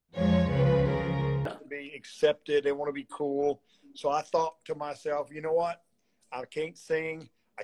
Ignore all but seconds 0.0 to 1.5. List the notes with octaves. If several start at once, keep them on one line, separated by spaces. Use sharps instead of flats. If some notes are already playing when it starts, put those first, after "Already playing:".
F2 F3 G#3 C#5
C#2 C#3 F3 B4
C#2 C#3 F3 A#4